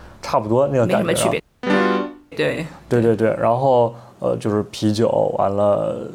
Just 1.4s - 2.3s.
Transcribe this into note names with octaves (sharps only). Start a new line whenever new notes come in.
G3 B3 D4 F4 F#4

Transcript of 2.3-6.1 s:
对，对对对，然后呃就是啤酒，完了